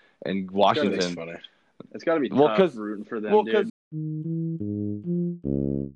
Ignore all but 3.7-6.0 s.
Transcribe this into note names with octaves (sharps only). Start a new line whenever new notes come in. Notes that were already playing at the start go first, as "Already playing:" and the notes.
D#3
E3
G#2
F3
C#2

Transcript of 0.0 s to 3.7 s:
And Washington, funny. It's got to be Well, tough rooting for them, well, dude.